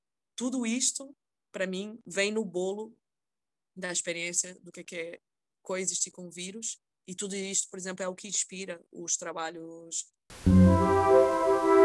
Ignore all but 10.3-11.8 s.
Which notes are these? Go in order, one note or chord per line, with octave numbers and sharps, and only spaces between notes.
F#2 C5
E4
G4
E4
C5
E4
G4
E4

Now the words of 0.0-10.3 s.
tudo isto, para mim, vem no bolo da experiência do que é coexistir com o vírus e tudo isto, por exemplo, é o que inspira os trabalhos,